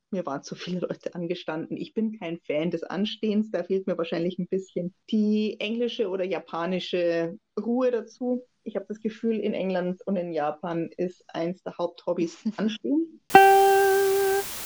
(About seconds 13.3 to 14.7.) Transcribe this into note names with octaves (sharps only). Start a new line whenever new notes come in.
G4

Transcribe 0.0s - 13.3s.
Mir waren zu viele Leute angestanden. Ich bin kein Fan des Anstehens. Da fehlt mir wahrscheinlich ein bisschen die englische oder japanische Ruhe dazu. Ich habe das Gefühl, in England und in Japan ist eins der Haupthobbys Anstehen.